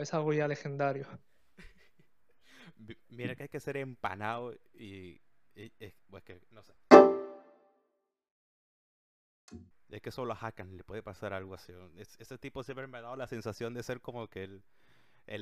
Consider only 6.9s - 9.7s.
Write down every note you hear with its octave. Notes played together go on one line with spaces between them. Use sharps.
C4 D4 E4 G4 A4 D5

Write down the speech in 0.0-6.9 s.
es algo ya legendario. Mira que hay que ser empanado y, pues que no sé,